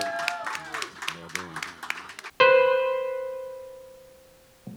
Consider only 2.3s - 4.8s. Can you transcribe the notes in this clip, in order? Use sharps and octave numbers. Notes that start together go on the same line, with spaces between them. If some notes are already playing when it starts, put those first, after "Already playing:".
B4 C5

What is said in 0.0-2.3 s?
How doing?